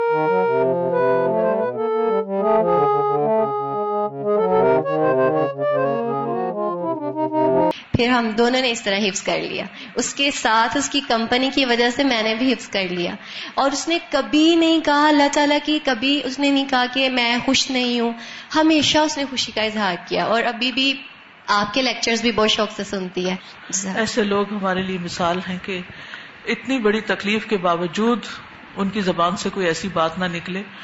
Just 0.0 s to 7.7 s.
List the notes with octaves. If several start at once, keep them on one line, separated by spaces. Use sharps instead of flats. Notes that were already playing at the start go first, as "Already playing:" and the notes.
Already playing: A#4
D#3
F#3
C3
F3
C3
C3 B4
F3
A3
C#5
G3 C5
B2 B4
A#3 A4
A#3
G3
G3
A3 G#4
F3
G#4
D3
D3
D3
A3
C#3 G#4
C#3
G#3
G#3
C#3
G#3
G#4
F#3 A4
C3 A4
A#4
D#3
D#3 C#5
C3 C5
D#3 C5
C#3 C#5
C#3
D5
C#3
C5
A#3 C#5
C#3
G#4
A#3
F4
F3 F#4
G#3
F4
F3
C3 E4
D#4
C3 D4
C3 D#4
C3 D#4
F3
D#4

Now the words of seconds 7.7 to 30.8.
پھر ہم دونوں نے اس طرح حفظ کر لیا۔ اس کے ساتھ اس کی کمپنی کی وجہ سے میں نے بھی حفظ کر لیا۔ اور اس نے کبھی نہیں کہا اللہ تعالیٰ کی، کبھی اس نے نہیں کہا کہ میں خوش نہیں ہوں۔ ہمیشہ اس نے خوشی کا اظہار کیا۔ اور ابھی بھی آپ کے لیکچرز بھی بہت شوق سے سنتی ہے۔ جی ایسے لوگ ہمارے لیے مثال ہیں کہ اتنی بڑی تکلیف کے باوجود ان کی زبان سے کوئی ایسی بات نہ نکلے۔